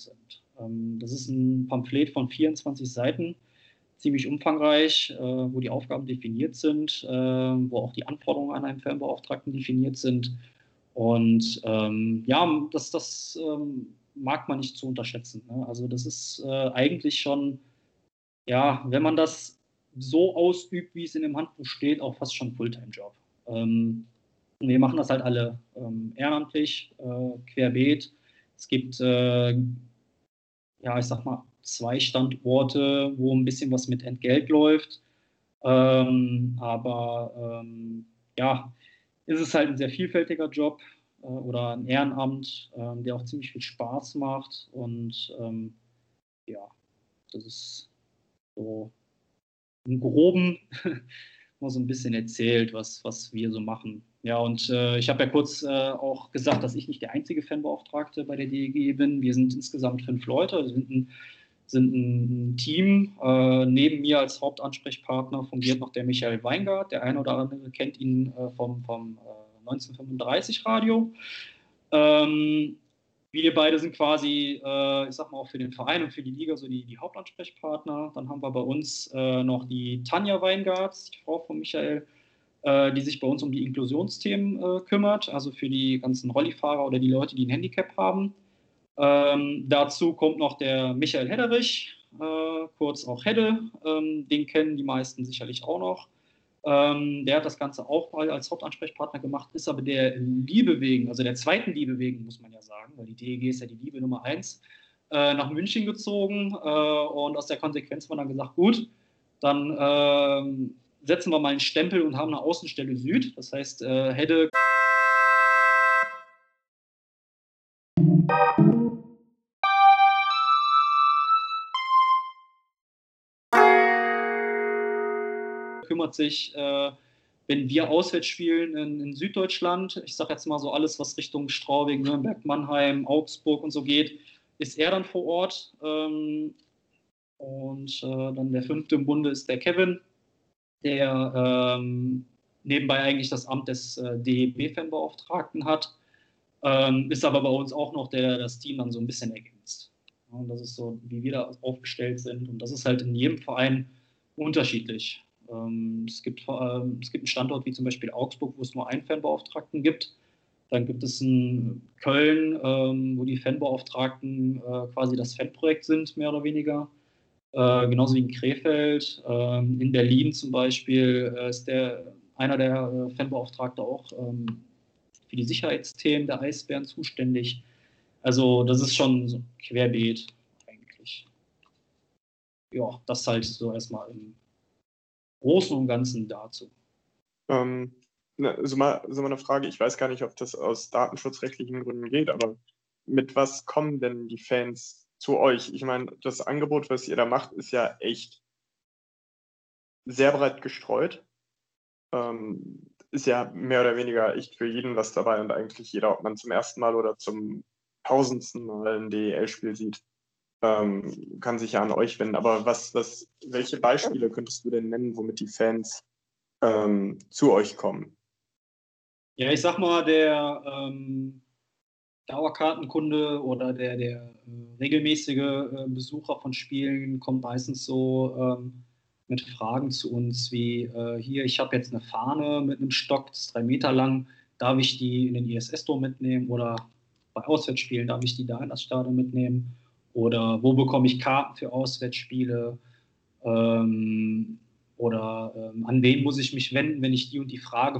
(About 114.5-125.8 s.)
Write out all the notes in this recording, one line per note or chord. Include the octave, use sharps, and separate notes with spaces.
C5 E5
D3 D#3 F3
B4 D5 G5 A#5 D#6
D3 E3 G#3 E4
A#3
G5 D6
E6
C6
A#3 F#4 G#4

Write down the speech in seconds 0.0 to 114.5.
sind. Ähm, das ist ein Pamphlet von 24 Seiten, ziemlich umfangreich, äh, wo die Aufgaben definiert sind, äh, wo auch die Anforderungen an einen Fanbeauftragten definiert sind. Und ähm, ja, das, das ähm, mag man nicht zu unterschätzen. Ne? Also das ist äh, eigentlich schon, ja, wenn man das so ausübt, wie es in dem Handbuch steht, auch fast schon Fulltime-Job. Ähm, wir machen das halt alle ähm, ehrenamtlich, äh, querbeet. Es gibt, äh, ja, ich sag mal, zwei Standorte, wo ein bisschen was mit Entgelt läuft. Ähm, aber ähm, ja, ist es halt ein sehr vielfältiger Job. äh, oder ein Ehrenamt, äh, der auch ziemlich viel Spaß macht. Und ähm, ja, das ist so im Groben mal so ein bisschen erzählt, was, was wir so machen. Ja, und äh, ich habe ja kurz äh, auch gesagt, dass ich nicht der einzige Fanbeauftragte bei der DEG bin. Wir sind insgesamt fünf Leute, wir sind ein, sind ein Team. Äh, neben mir als Hauptansprechpartner fungiert noch der Michael Weingart. Der eine oder andere kennt ihn äh, vom, vom 1935 äh, Radio. Ähm, wir beide sind quasi, äh, ich sag mal, auch für den Verein und für die Liga so die, die Hauptansprechpartner. Dann haben wir bei uns äh, noch die Tanja Weingarts, die Frau von Michael, äh, die sich bei uns um die Inklusionsthemen kümmert, also für die ganzen Rollifahrer oder die Leute, die ein Handicap haben. Ähm, dazu kommt noch der Michael Hedderich, äh, kurz auch Hedde, ähm, den kennen die meisten sicherlich auch noch. Ähm, der hat das Ganze auch mal als Hauptansprechpartner gemacht, ist aber der Liebe wegen, also der zweiten Liebe wegen, muss man ja sagen, weil die DEG ist ja die Liebe Nummer eins, äh, nach München gezogen. Äh, und aus der Konsequenz war dann gesagt, gut, dann äh, setzen wir mal einen Stempel und haben eine Außenstelle Süd. Das heißt, äh, Hedde